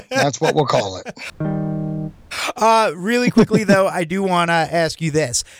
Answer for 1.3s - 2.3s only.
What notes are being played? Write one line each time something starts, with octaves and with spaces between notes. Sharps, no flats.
D#3 G3